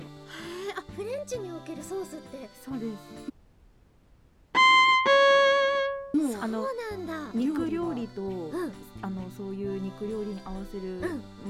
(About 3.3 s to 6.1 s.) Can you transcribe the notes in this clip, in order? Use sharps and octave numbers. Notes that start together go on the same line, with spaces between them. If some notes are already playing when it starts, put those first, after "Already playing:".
C6
C#5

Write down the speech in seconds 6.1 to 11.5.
もう。あのなんだ。肉料理とうん。あのそういう肉料理に合わせるうん。